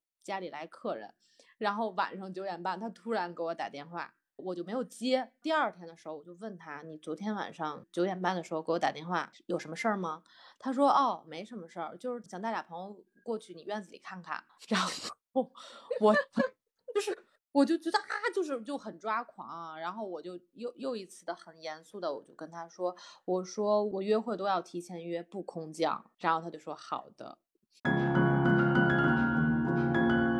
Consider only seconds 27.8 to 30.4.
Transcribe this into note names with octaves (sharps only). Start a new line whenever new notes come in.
C#2 C#3 F3 G#6
C#2 C#3 F3 F#6
C#2 C#3 F3 F#6
F6
C#2 C#3 F3 F#6
G#6
F6
D#2 D#3 F#6
D#2 D#3
D#2 C#3 F3
D#2 C#3 F3 G#6
F#6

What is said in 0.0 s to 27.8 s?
家里来客人，然后晚上九点半，他突然给我打电话。我就没有接。第二天的时候，我就问他：“你昨天晚上九点半的时候给我打电话，有什么事儿吗？”他说：“哦，没什么事儿，就是想带俩朋友过去你院子里看看。”然后我就是，我就觉得啊，就是就很抓狂。然后我就又又一次的很严肃的，我就跟他说：“我说我约会都要提前约，不空降。”然后他就说：“好的。”